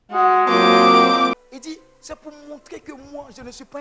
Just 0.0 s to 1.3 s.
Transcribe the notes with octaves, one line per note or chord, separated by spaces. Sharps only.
G#3 F#4
F#3 A#3 C4 F4 D6